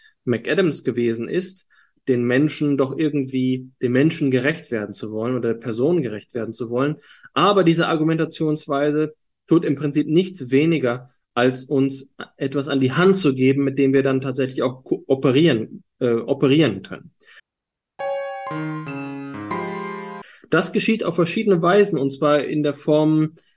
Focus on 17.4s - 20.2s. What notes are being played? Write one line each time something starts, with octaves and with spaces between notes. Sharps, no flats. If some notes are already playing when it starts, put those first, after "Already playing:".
C#5 G5 G#5
D#3 C6
C#3 E7
G#2
F3 G#3 G4 B5 C6 C7